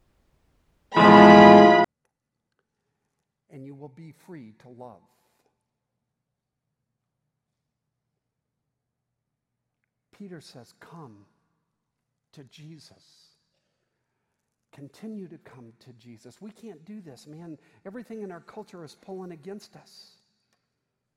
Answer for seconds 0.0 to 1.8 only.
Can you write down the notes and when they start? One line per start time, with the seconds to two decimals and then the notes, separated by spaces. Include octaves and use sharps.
0.97 E2 A2 F3 G#3 F4 B5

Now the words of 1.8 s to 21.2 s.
And you will be free to love. Peter says, Come to Jesus. Continue to come to Jesus. We can't do this, man. Everything in our culture is pulling against us.